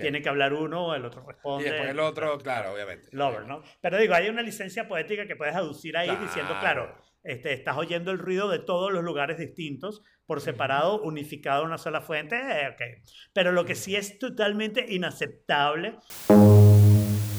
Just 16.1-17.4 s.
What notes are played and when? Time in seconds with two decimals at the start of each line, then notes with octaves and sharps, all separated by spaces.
16.30 G#2